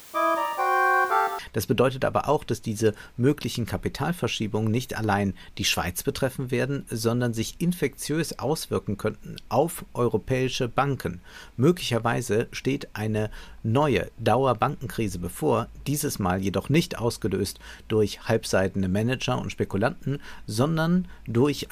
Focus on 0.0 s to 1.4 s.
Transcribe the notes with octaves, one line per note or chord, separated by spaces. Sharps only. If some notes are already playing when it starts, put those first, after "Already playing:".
E4 D#5 D6
D5 A#5
F#4 C5 G5
G4 A4 F5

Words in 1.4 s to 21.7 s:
Das bedeutet aber auch, dass diese möglichen Kapitalverschiebungen nicht allein die Schweiz betreffen werden, sondern sich infektiös auswirken könnten auf europäische Banken. Möglicherweise steht eine neue Dauerbankenkrise bevor, dieses Mal jedoch nicht ausgelöst durch halbseitende Manager und Spekulanten, sondern durch